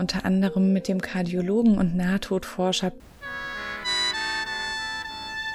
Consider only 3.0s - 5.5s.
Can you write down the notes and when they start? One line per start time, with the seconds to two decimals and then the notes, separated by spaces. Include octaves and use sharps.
3.23 B3 E4 C#5
3.52 G#3 B3 E4
3.83 G#3 D#4 F#4 B5
4.13 A3 D#4 F#4 A5
4.44 G#3 B3 F#4 A5
4.75 B3 E4
5.04 G#3 C#4 E4 A5